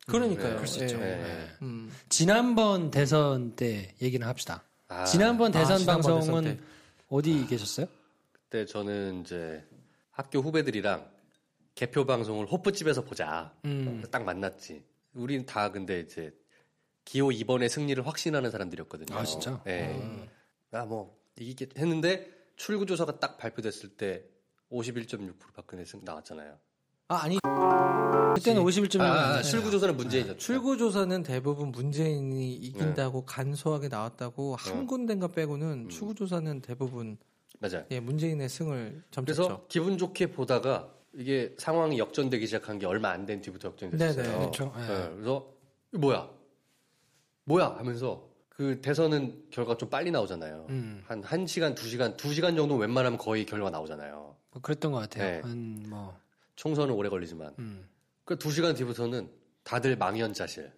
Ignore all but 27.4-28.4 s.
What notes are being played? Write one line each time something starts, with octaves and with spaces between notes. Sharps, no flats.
C#3 G4
F#3 F#4
F4 G4
C#3
A3
C#3 G4 A4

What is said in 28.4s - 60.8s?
그때는 51.1. 아, 아, 출구조사는 문재인이었죠. 출구조사는 대부분 문재인이 이긴다고 간소하게 나왔다고 한 군데인가 빼고는 출구조사는 대부분 맞아요. 예, 문재인의 승을 점쳤죠. 그래서 기분 좋게 보다가 이게 상황이 역전되기 시작한 게 얼마 안 된 뒤부터 역전됐어요. 네네. 그렇죠. 예. 네, 그래서 뭐야? 뭐야? 하면서 그 대선은 결과 좀 빨리 나오잖아요. 음. 한 1시간, 2시간, 2시간 정도 웬만하면 거의 결과 나오잖아요. 뭐 그랬던 것 같아요. 네. 한 뭐. 총선은 오래 걸리지만. 음. 그 2시간 뒤부터는 다들 망연자실.